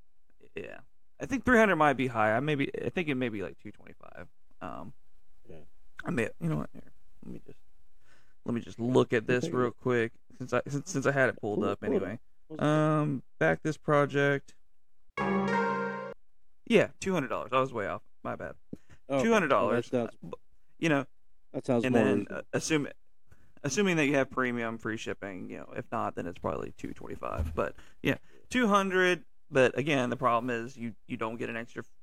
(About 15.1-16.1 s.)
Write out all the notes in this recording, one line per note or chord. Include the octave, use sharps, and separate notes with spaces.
C#2 C#3 G3 C#5
A#4
C5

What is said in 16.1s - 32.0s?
Yeah, two hundred dollars. I was way off. My bad. Oh, two hundred dollars. You know, that sounds and then uh, assume assuming that you have premium free shipping you know if not then it's probably 225 but yeah 200 but again the problem is you you don't get an extra